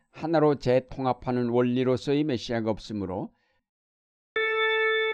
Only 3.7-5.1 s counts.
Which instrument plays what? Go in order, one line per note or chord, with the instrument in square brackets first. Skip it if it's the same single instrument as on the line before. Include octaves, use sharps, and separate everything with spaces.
[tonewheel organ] A4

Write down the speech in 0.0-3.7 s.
하나로 재통합하는 원리로서의 메시아가 없으므로